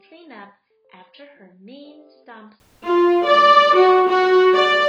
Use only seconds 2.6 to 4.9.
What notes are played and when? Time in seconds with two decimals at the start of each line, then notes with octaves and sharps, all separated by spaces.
2.84 F4
3.26 D5
3.76 F#4
4.08 F#4
4.54 D5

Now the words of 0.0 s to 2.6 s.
clean up after her mean stump